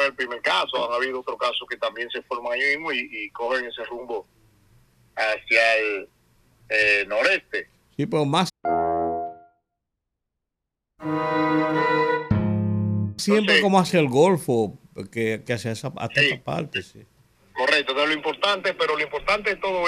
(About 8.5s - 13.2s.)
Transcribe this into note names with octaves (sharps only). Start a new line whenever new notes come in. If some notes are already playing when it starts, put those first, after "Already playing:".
E2 F5
D#3 D#4 B4
A#4 B4
G#2 F3